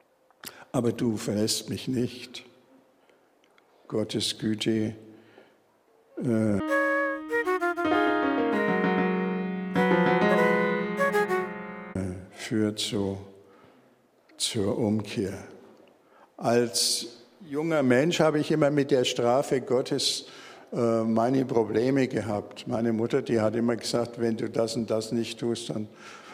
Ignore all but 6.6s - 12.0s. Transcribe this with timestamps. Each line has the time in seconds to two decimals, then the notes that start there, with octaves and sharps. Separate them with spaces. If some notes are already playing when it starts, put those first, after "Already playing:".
Already playing: D#4
6.69 C#5
7.30 A#4
7.45 F#4
7.61 F4
7.77 F4
7.85 D#4
7.91 F4 G#4
8.07 D#4
8.23 C#4
8.38 A#3
8.53 G#3 A#4
8.68 F#3
8.84 F#3
8.98 F#3
9.75 F#3 B4
9.91 F3
10.06 F#3
10.21 G#3
10.30 C#5
10.36 B4
10.98 C#5
11.13 G#4
11.29 F#4